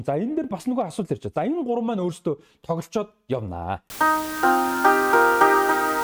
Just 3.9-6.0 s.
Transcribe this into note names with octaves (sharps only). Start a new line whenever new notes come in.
D#4
C4 F4
D#4 G4
F4 A#4
D#4 G4
D#4